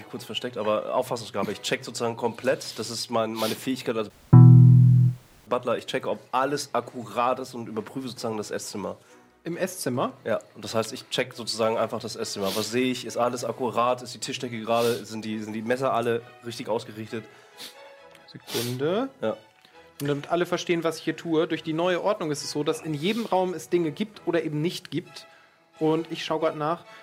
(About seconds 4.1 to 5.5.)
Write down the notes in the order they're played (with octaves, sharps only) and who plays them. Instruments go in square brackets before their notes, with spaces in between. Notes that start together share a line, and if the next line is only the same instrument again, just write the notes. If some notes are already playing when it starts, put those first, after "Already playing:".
[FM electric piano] B2 E3